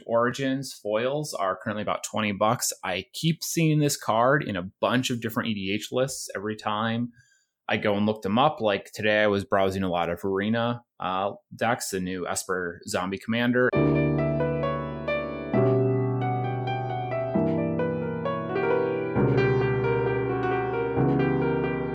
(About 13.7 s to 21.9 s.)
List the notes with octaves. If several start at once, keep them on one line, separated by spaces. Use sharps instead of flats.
D2 D3 A#3 E4 G4 D5
D5
E5
B4
C#5
D5
B2 G3 C#4 G4 E5
F#5
G5
G5
F#5
E5
G2 E3 A#3 D4 E5
D5
B4
A#4
C#5
F#4
G4
A#4
B4
C#2 B2 G3 C#4 A#4
G4
G4
A#4
G4
F#4
F#4
G4
A#4
C#2 C#3 E3 B3 F#4
G4
A#4
G4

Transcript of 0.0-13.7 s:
Origins. Foils are currently about 20 bucks. I keep seeing this card in a bunch of different EDH lists every time I go and look them up. Like today, I was browsing a lot of Arena uh, decks, the new Esper Zombie Commander,